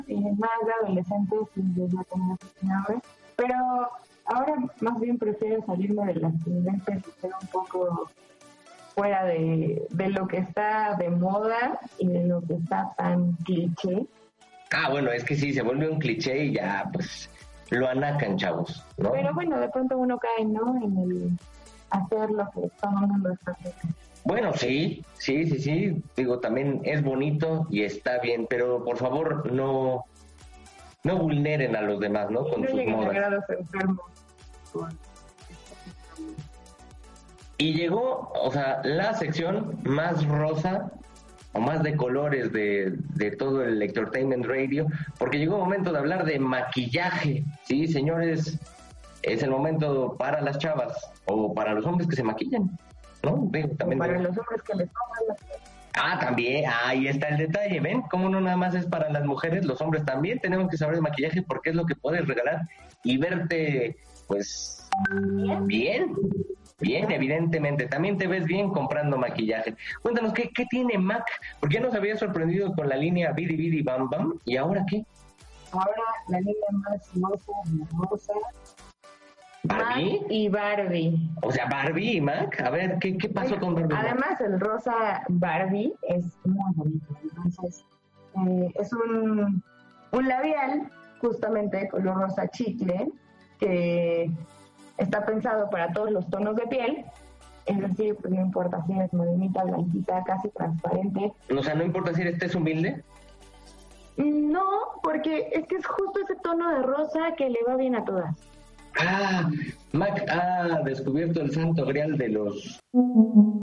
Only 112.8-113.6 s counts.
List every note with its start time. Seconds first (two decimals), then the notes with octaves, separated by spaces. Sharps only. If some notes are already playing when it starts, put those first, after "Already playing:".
112.93 B3
113.14 A3
113.34 G#3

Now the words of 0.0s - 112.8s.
y más de adolescente, sí llegué a tener ese síndrome, pero ahora más bien prefiero salirme de las tendencias y ser un poco fuera de, de lo que está de moda y de lo que está tan cliché. Ah, bueno, es que sí, se vuelve un cliché y ya, pues, lo anacan, chavos, ¿no? Pero bueno, de pronto uno cae, ¿no? En el, hacer lo que todo el mundo está haciendo. Bueno, sí, sí, sí, sí. Digo, también es bonito y está bien, pero por favor no no vulneren a los demás, ¿no? Con no sus modas. Y llegó, o sea, la sección más rosa o más de colores de, de todo el Entertainment Radio, porque llegó el momento de hablar de maquillaje. Sí, señores, es el momento para las chavas o para los hombres que se maquillan, ¿no? también para los hombres que les toman las Ah, también, ahí está el detalle, ¿ven? Como no nada más es para las mujeres, los hombres también tenemos que saber de maquillaje porque es lo que puedes regalar y verte, pues, bien, bien, evidentemente. También te ves bien comprando maquillaje. Cuéntanos, ¿qué, qué tiene MAC? Porque ya nos había sorprendido con la línea Bidi Bidi Bam Bam, ¿y ahora qué? Ahora la línea más rosa, rosa, ¿Barbie? Mac y Barbie. O sea, Barbie y Mac. A ver, ¿qué, qué pasó con Barbie? Además, el rosa Barbie es muy bonito. Entonces, eh, es un, un labial, justamente color rosa chicle, que está pensado para todos los tonos de piel. Es decir, pues no importa si es morenita, blanquita, casi transparente. O sea, no importa si este es humilde. No, porque es que es justo ese tono de rosa que le va bien a todas. Ah, Mac ha descubierto el santo grial de los